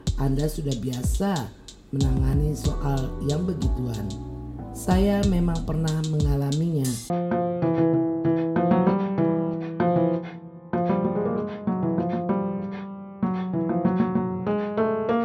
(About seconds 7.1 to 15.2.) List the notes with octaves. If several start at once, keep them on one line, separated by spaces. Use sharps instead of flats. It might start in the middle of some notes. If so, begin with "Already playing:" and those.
Already playing: F3
F3
E3
E3
E3
E3
F3
F#3
G3
E3
F3
E3
F3
G3
G3
G#3
A#3
G#3
F#3
E3
F3
F3
G3
F#3
E3
F3
F#3
F#3
F#3
G#3
A3
A#3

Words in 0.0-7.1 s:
Anda sudah biasa menangani soal yang begituan. Saya memang pernah mengalaminya,